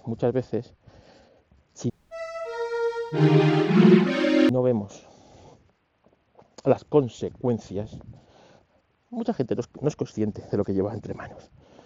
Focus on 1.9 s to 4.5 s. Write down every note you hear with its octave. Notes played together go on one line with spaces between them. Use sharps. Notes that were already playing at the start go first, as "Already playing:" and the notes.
E5
A#4
D3 D#3 D#4 F4 G4 G#4
E3 F#3 G#3 A3 F4 F#4
C4 D#4 F4 C#5 D5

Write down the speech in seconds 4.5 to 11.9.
no vemos las consecuencias, mucha gente no es consciente de lo que lleva entre manos.